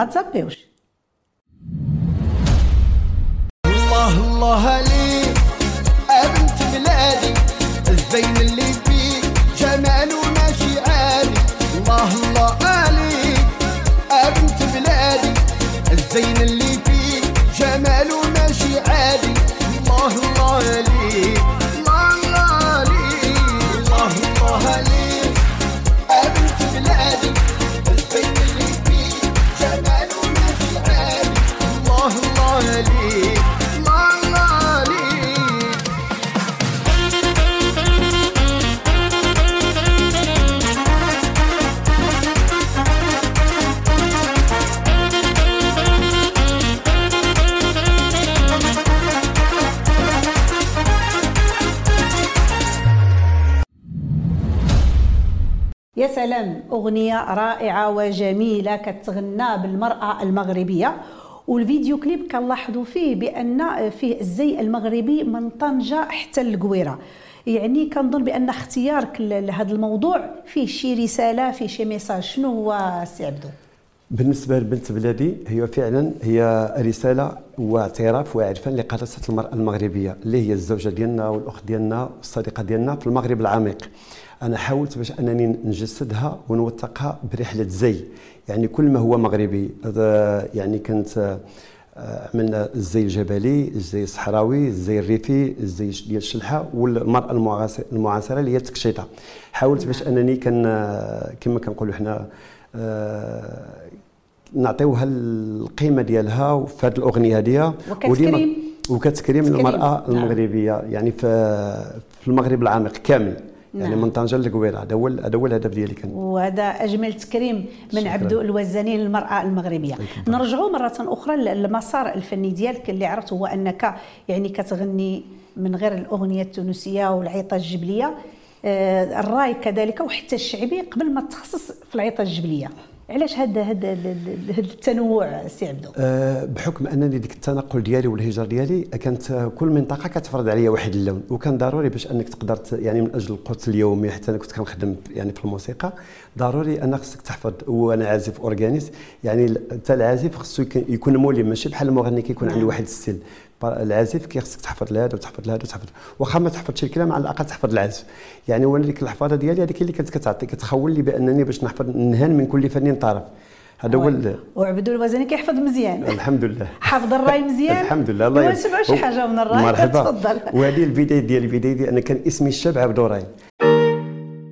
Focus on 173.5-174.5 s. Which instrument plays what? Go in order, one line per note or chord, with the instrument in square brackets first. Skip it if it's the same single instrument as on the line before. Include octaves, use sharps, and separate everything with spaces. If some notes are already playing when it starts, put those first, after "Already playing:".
[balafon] D#3 A#3 D#4 G4 [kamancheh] A#4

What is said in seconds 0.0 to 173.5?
تزابيوش الله الله عليك بنت بلادي الزين اللي فيك جماله ماشي عالي. الله الله عليك بنت بلادي. الزين اللي فيك جماله ماشي عالي. الله الله عليك الله الله عليك الله الله عليك بنت بلادي. الزين اللي فيك جماله ماشي عالي. الله الله سلام أغنية رائعة وجميلة كتغنى بالمرأة المغربية. وال vidéo clip كنلاحظوا فيه بأن فيه الزي المغربي من طنجة حتى القويرة. يعني كنظن بأن اختيارك لهذا الموضوع فيه شي رسالة فيه شي message. شنو هو سي عبدو؟ بالنسبة لبنت بلادي هي فعلا هي رسالة واعتراف وعرفان لقداسة المرأة المغربية اللي هي الزوجة ديالنا والأخت ديالنا والصديقة ديالنا في المغرب العميق. أنا حاولت باش أنني نجسدها ونوثقها برحلة زي. يعني كل ما هو مغربي هذا يعني كنت آه، عملنا الزي الجبلي الزي الصحراوي الزي الريفي الزي ديال الشلحة والمرأة المعاص- المعاصرة اللي هي التكشيطه حاولت باش أنني كان كما كنقولوا حنا آه، نعطيوها القيمة ديالها في هذه الأغنية هذه وكتكريم. وكتكريم تكريم، المرأة نعم. المغربية. يعني في المغرب العميق كامل. يعني نعم. من طنجه للقويره هذا هو هذا هو الهدف ديالي كان. وهذا أجمل تكريم من شكراً. عبدو الوزاني للمرأة المغربية. نرجعوا مرة أخرى للمسار الفني ديالك اللي عرفت هو أنك يعني كتغني من غير الأغنية التونسية والعيطة الجبلية. آه، الرأي كذلك وحتى الشعبي قبل ما تخصص في العيطة الجبلية. علاش هذا هذا هذا التنوع سي عبدو أه بحكم أنني ديك التنقل ديالي والهجره ديالي كانت كل منطقة كتفرض عليا واحد اللون وكان ضروري باش أنك تقدر يعني من أجل القوت اليومي حتى أنا كنت كنخدم يعني في الموسيقى ضروري أن خصك تحفظ وأنا عازف organiste يعني حتى العازف خصو يكون ملم ماشي بحال المغني كيكون عنده نعم. واحد ال style العازف كيخصك تحفظ لهذا وتحفظ لهذا وتحفظ واخا ما تحفظش الكلام على الأقل تحفظ العازف. يعني وأنا ديك الحفاظه ديالي هذيك اللي كانت كتعطي كتخول لي بأنني باش نحفظ نهان من كل فنان طرف. هذا هو وعبدو الوزني كيحفظ مزيان. الحمد لله. حافظ الراي مزيان. الحمد لله الله يسمعوا شي حاجة من الراي. مرحبا. تفضل. وهذه البدايه ديالي البدايه ديالي أنا كان اسمي الشاب عبد الراي